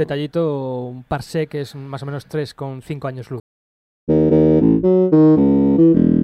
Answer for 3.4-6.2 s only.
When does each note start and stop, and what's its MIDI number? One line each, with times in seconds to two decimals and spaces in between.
4.08 4.26 39
4.31 4.59 39
4.61 4.76 33
4.83 5.06 54
5.12 5.36 51
5.37 5.78 37
5.78 5.92 52
5.94 6.20 28